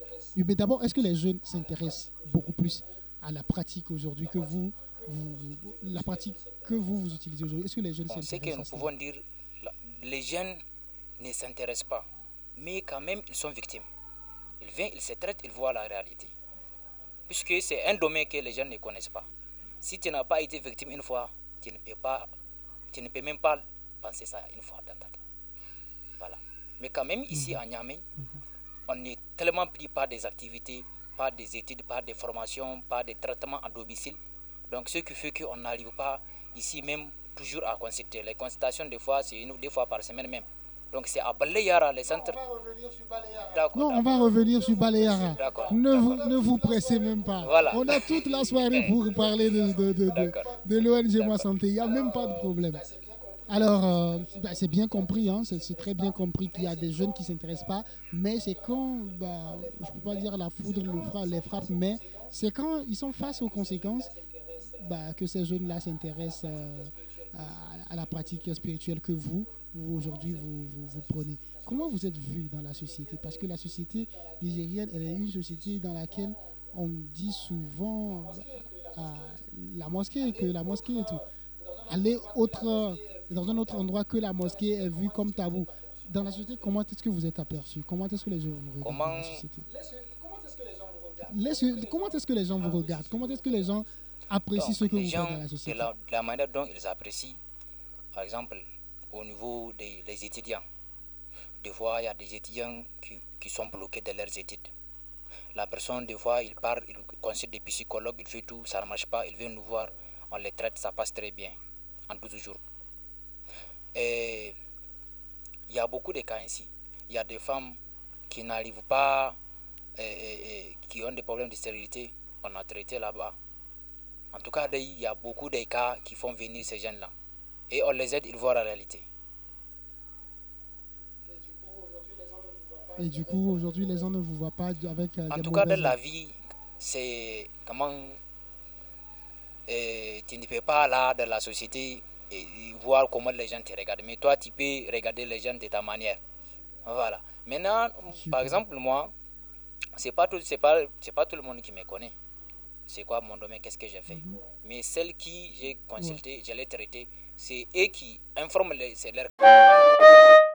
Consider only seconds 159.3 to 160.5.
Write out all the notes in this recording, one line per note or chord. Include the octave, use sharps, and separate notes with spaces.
C#5 G5
D5
D#5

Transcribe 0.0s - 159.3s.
est-ce que les jeunes s'intéressent beaucoup plus? À la pratique aujourd'hui que vous, vous- vous- la pratique que vous, vous utilisez aujourd'hui Est-ce que les jeunes Bon, ce s'intéressent que nous pouvons dire, les jeunes ne s'intéressent pas, mais quand même ils sont victimes. Ils viennent, ils se traitent, ils voient la réalité. Puisque c'est un domaine que les jeunes ne connaissent pas. Si tu n'as pas été victime une fois, tu ne peux pas, tu ne peux même pas penser ça une fois dans ta tête. Voilà. Mais quand même ici à Niamey, on est tellement pris par des activités, par des études, par des formations, par des traitements à domicile. Donc ce qui fait qu'on n'arrive pas ici même toujours à consulter. Les consultations des fois, c'est une ou deux fois par semaine même. Donc c'est à Balayara, les centres. D'accord. Non, on va revenir sur Baléara. D'accord, Ne vous, ne vous pressez même pas. Voilà. On a toute la soirée pour parler de, de, de, de l'ONG Ma Santé. Il n'y a même pas de problème. Alors, euh, bah, c'est bien compris, hein, c'est très bien compris qu'il y a des jeunes qui ne s'intéressent pas, mais c'est quand, bah, je ne peux pas dire la foudre les frappe, mais c'est quand ils sont face aux conséquences bah, que ces jeunes-là s'intéressent euh, à, la pratique spirituelle que vous, aujourd'hui, vous, prenez. Comment vous êtes vu dans la société? Parce que la société nigérienne, elle est une société dans laquelle on dit souvent la mosquée, que la mosquée et tout. Aller autre, dans un autre endroit que la mosquée est vue comme tabou. Dans la société, comment est-ce que vous êtes aperçu? Comment est-ce que les gens vous regardent dans la Comment- société? Comment est-ce que les gens vous regardent? Comment est-ce que les gens apprécient Donc, ce que vous gens, faites dans la de société? la, de la manière dont ils apprécient, par exemple, au niveau des les étudiants, des fois, il y a des étudiants qui, qui sont bloqués dans leurs études. La personne, des fois, il part, il consulte des psychologues, il fait tout, ça ne marche pas, il vient nous voir, on les traite, ça passe très bien, en 12 jours. Et il y a beaucoup de cas ici. Il y a des femmes qui n'arrivent pas, et- et- et qui ont des problèmes de stérilité, on a traité là-bas. En tout cas, il y a beaucoup de cas qui font venir ces jeunes-là. Et on les aide, ils voient la réalité. Et du coup, aujourd'hui, les gens ne vous voient pas avec euh, En des tout cas, dans la vie, c'est comment tu ne peux pas là dans la société et, voir comment les gens te regardent. Mais toi, tu peux regarder les gens de ta manière. Voilà. Maintenant, par exemple, moi, c'est pas tout, c'est pas, c'est pas tout le monde qui me connaît. C'est quoi mon domaine, qu'est-ce que j'ai fait? Mais celles qui j'ai consulté, je l'ai traité, c'est eux qui informent les, c'est leurs